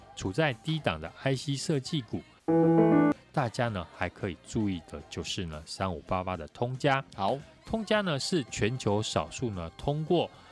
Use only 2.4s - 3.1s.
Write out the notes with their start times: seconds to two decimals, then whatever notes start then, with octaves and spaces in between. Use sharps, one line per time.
2.48 E3
2.63 E3
2.78 A3
2.92 D4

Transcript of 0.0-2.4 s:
处在低档的 IC 设计股，